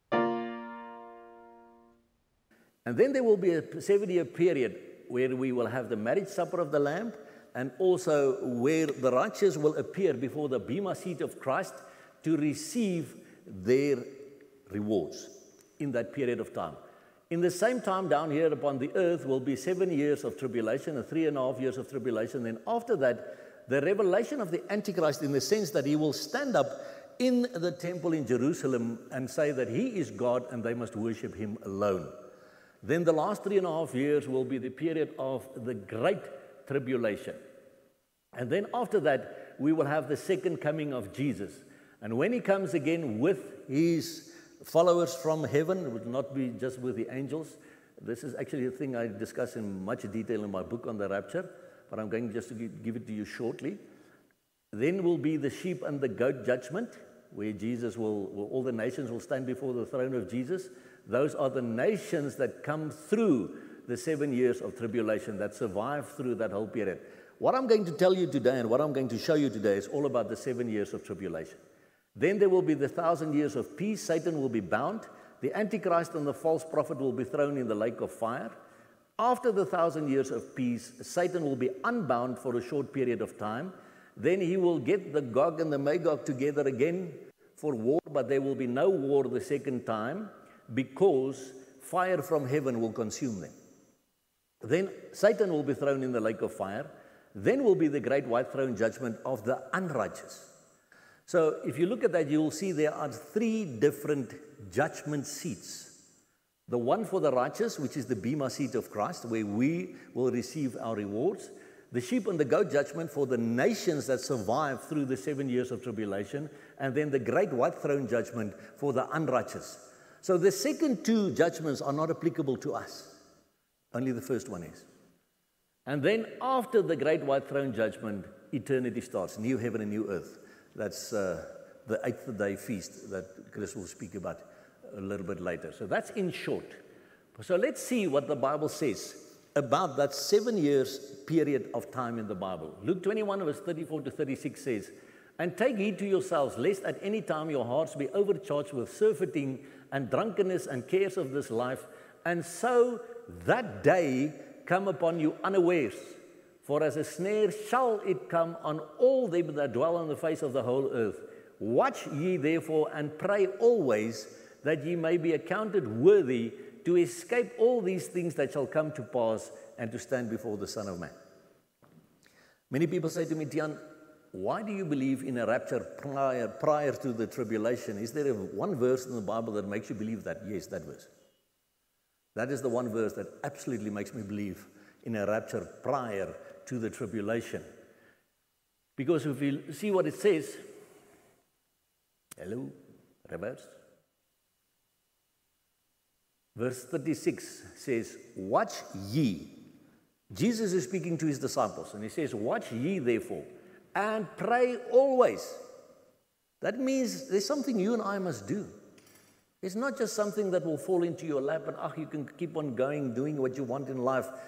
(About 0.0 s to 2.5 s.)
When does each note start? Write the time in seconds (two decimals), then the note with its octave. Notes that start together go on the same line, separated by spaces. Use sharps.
0.12 A#3 F4 D5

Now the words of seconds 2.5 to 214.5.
And then there will be a seven year period where we will have the marriage supper of the Lamb and also where the righteous will appear before the Bema seat of Christ to receive their rewards in that period of time. In the same time, down here upon the earth will be seven years of tribulation and three and a half years of tribulation. Then after that, the revelation of the Antichrist in the sense that he will stand up in the temple in Jerusalem and say that he is God and they must worship him alone. Then the last three and a half years will be the period of the great tribulation. And then after that, we will have the second coming of Jesus. And when he comes again with his followers from heaven, it would not be just with the angels. This is actually a thing I discuss in much detail in my book on the rapture but I'm going just to give it to you shortly. Then will be the sheep and the goat judgment, where Jesus will, will, all the nations will stand before the throne of Jesus. Those are the nations that come through the seven years of tribulation, that survive through that whole period. What I'm going to tell you today and what I'm going to show you today is all about the seven years of tribulation. Then there will be the thousand years of peace. Satan will be bound. The Antichrist and the false prophet will be thrown in the lake of fire. After the thousand years of peace, Satan will be unbound for a short period of time. Then he will get the Gog and the Magog together again for war, but there will be no war the second time because fire from heaven will consume them. Then Satan will be thrown in the lake of fire. Then will be the great white throne judgment of the unrighteous. So if you look at that, you will see there are three different judgment seats the one for the righteous, which is the Bema seat of Christ, where we will receive our rewards. The sheep and the goat judgment for the nations that survive through the seven years of tribulation. And then the great white throne judgment for the unrighteous. So the second two judgments are not applicable to us. Only the first one is. And then after the great white throne judgment, eternity starts new heaven and new earth. That's uh, the eighth day feast that Chris will speak about a little bit later. So that's in short. So let's see what the Bible says about that seven years period of time in the Bible. Luke 21, verse 34 to 36 says, And take heed to yourselves, lest at any time your hearts be overcharged with surfeiting and drunkenness and cares of this life, and so that day come upon you unawares. For as a snare shall it come on all them that dwell on the face of the whole earth. Watch ye therefore and pray always that ye may be accounted worthy to escape all these things that shall come to pass and to stand before the Son of Man. Many people say to me, Tian, why do you believe in a rapture prior, prior to the tribulation? Is there a, one verse in the Bible that makes you believe that? Yes, that verse. That is the one verse that absolutely makes me believe in a rapture prior to the tribulation. Because if you see what it says, hello, reverse. Verse 36 says, Watch ye. Jesus is speaking to his disciples, and he says, Watch ye therefore, and pray always. That means there's something you and I must do. It's not just something that will fall into your lap and, ah, you can keep on going, doing what you want in life,